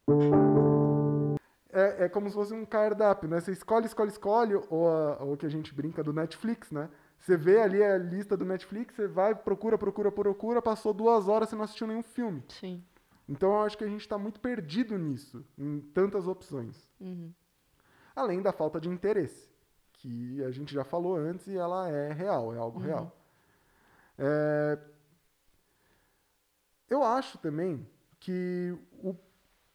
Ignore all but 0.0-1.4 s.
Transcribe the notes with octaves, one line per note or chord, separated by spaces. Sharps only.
D3
A3 D4 G4 D5
D3